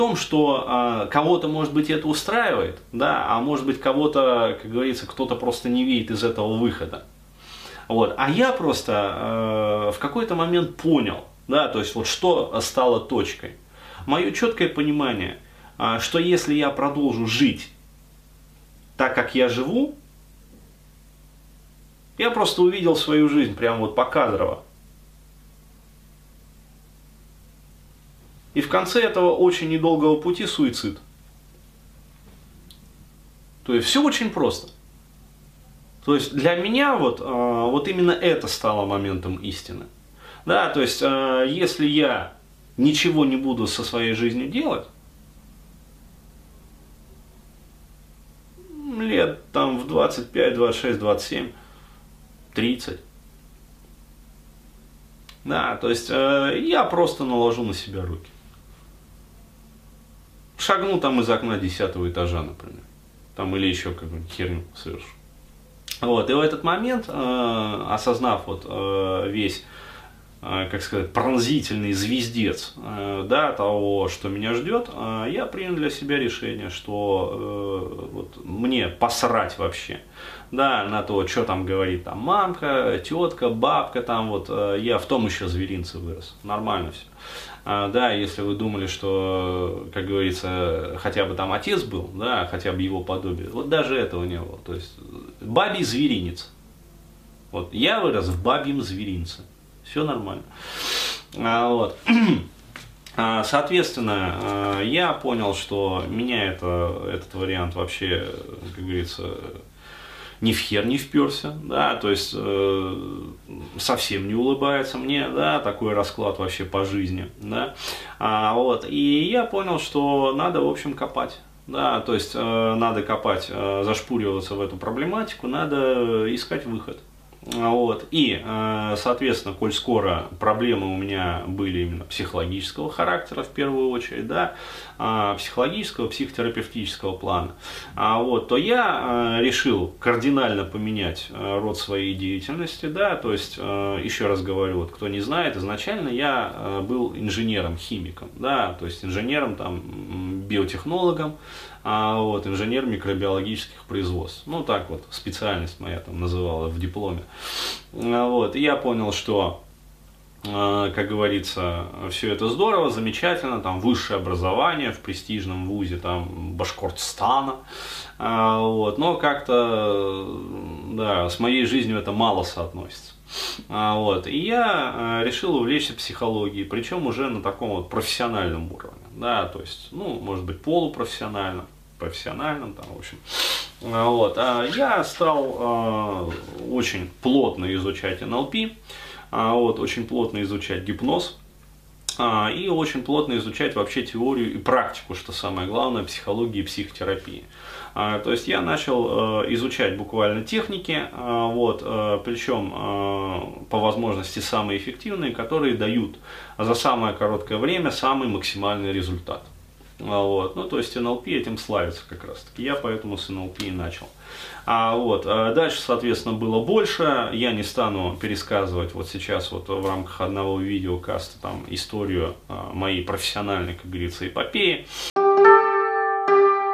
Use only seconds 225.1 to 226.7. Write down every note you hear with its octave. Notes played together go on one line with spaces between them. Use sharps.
G4
G4
A4
G4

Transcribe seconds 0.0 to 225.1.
том, что а, кого-то, может быть, это устраивает, да, а может быть, кого-то, как говорится, кто-то просто не видит из этого выхода. Вот. А я просто э, в какой-то момент понял, да, то есть вот что стало точкой. Мое четкое понимание, э, что если я продолжу жить так, как я живу, я просто увидел свою жизнь прямо вот покадрово. И в конце этого очень недолгого пути суицид. То есть все очень просто. То есть для меня вот, а, вот именно это стало моментом истины. Да, то есть а, если я ничего не буду со своей жизнью делать, лет там в 25, 26, 27, 30, да, то есть э, я просто наложу на себя руки шагну там из окна десятого этажа, например. Там или еще какую-нибудь херню совершу. Вот, и в этот момент, э, осознав вот э, весь, э, как сказать, пронзительный звездец, э, да, того, что меня ждет, э, я принял для себя решение, что э, вот, мне посрать вообще, да, на то, что там говорит там мамка, тетка, бабка, там вот, э, я в том еще зверинце вырос, нормально все. А, да, если вы думали, что, как говорится, хотя бы там отец был, да, хотя бы его подобие, вот даже этого не было. То есть бабий зверинец. Вот я вырос в бабьем зверинце. Все нормально. А, вот. А, соответственно, а, я понял, что меня это, этот вариант вообще, как говорится, ни в хер не вперся, да, то есть э, совсем не улыбается мне, да, такой расклад вообще по жизни, да, а, вот, и я понял, что надо, в общем, копать, да, то есть э, надо копать, э, зашпуриваться в эту проблематику, надо искать выход, вот. И, э, соответственно, коль скоро проблемы у меня были именно психологического характера в первую очередь, да, а, психологического, психотерапевтического плана, а вот, то я э, решил кардинально поменять э, род своей деятельности, да, то есть, еще раз говорю, вот, кто не знает, изначально я был инженером-химиком, да, то есть инженером, там, биотехнологом, а вот, инженер микробиологических производств. Ну, так вот, специальность моя там называла в дипломе. А вот, и я понял, что а, как говорится, все это здорово, замечательно, там высшее образование в престижном вузе там Башкортостана, а, вот, но как-то, да, с моей жизнью это мало соотносится. Вот, и я решил увлечься психологией, причем уже на таком вот профессиональном уровне да, то есть, ну, может быть, полупрофессиональным, профессиональным, там, в общем. А, вот. А я стал а, очень плотно изучать НЛП, а, вот, очень плотно изучать гипноз, и очень плотно изучать вообще теорию и практику, что самое главное, психологии и психотерапии. А, то есть я начал э, изучать буквально техники, а, вот, э, причем э, по возможности самые эффективные, которые дают за самое короткое время самый максимальный результат. Вот. Ну, то есть НЛП этим славится как раз таки. Я поэтому с НЛП и начал. А, вот. А дальше, соответственно, было больше. Я не стану пересказывать вот сейчас вот в рамках одного видеокаста там историю а, моей профессиональной, как говорится, эпопеи.